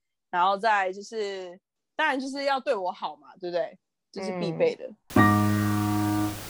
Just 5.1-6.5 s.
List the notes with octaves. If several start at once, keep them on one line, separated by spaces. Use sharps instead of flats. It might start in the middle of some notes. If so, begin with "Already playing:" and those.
G#2 D6 A#6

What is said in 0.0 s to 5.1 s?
然后再就是，当然就是要对我好嘛，对不对？这、是必备的。